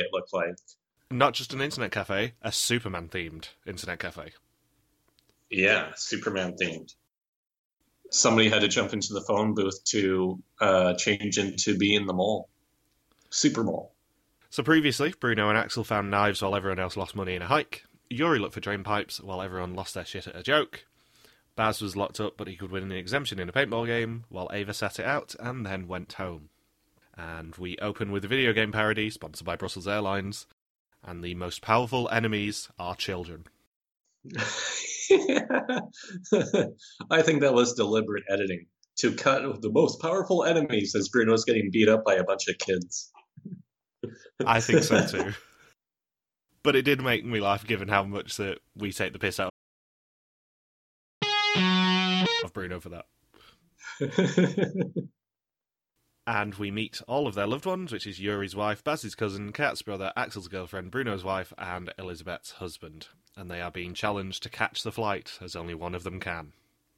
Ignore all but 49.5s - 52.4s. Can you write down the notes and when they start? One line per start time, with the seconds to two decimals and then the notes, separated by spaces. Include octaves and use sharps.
51.23 G#4
51.57 F#3
52.26 A#4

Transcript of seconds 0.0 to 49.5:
It looked like. Not just an internet cafe, a Superman themed internet cafe. Yeah, Superman themed. Somebody had to jump into the phone booth to uh, change into being the mole, Super Mole. So previously, Bruno and Axel found knives while everyone else lost money in a hike. Yuri looked for drain pipes while everyone lost their shit at a joke. Baz was locked up, but he could win an exemption in a paintball game, while Ava sat it out and then went home. And we open with a video game parody sponsored by Brussels Airlines, and the most powerful enemies are children. I think that was deliberate editing to cut the most powerful enemies as Bruno Bruno's getting beat up by a bunch of kids. I think so too. but it did make me laugh given how much that we take the piss out